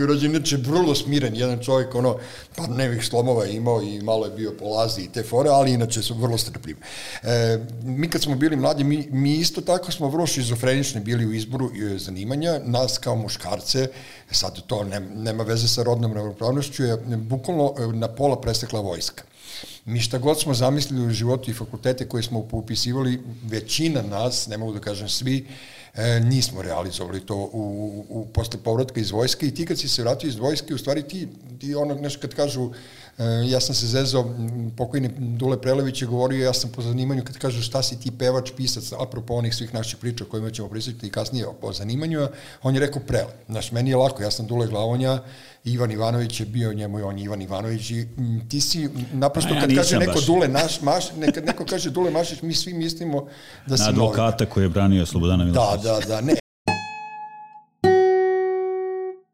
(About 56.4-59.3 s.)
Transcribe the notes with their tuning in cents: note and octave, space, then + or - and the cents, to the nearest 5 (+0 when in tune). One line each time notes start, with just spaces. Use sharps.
G#5 +45
F#4 +25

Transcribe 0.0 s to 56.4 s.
je rođen, inače vrlo smiren, jedan čovjek, ono, par nevih slomova imao i malo je bio polazi i te fore, ali inače su vrlo strpljivi. E, mi kad smo bili mladi, mi, mi isto tako smo vrlo šizofrenični bili u izboru e, zanimanja, nas kao muškarce, sad to ne, nema veze sa rodnom ravnopravnošću, je bukvalno e, na pola prestekla vojska. Mi šta god smo zamislili u životu i fakultete koje smo upisivali, većina nas, ne mogu da kažem svi, e, nismo realizovali to u, u, u posle povratka iz vojske i ti kad si se vratio iz vojske, u stvari ti, ti ono, nešto kad kažu, e, ja sam se zezao, pokojni Dule Prelević je govorio, ja sam po zanimanju, kad kažu šta si ti pevač, pisac, apropo onih svih naših priča o kojima ćemo prisjetiti kasnije o, o zanimanju, on je rekao Prele. Znaš, meni je lako, ja sam Dule Glavonja, Ivan Ivanović je bio njemu, on je Ivan Ivanović i m, ti si, naprosto A ja kad kaže neko baš. Dule naš, maš, neka, neko kaže Dule Mašić, mi svi mislimo da si Na novinar. advokata koji je branio Slobodana Da, Miloševića. da, da, ne,